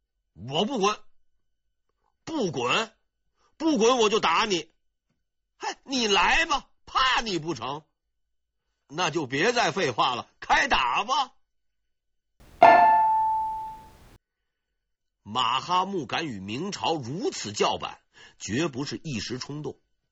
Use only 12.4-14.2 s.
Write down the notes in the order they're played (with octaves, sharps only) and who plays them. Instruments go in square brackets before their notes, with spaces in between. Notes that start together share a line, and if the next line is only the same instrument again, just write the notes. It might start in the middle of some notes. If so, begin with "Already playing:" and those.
[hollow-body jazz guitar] F5 A5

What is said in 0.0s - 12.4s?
：“我不滚。”不滚，不滚，我就打你！嗨，你来吧，怕你不成？那就别再废话了，开打吧！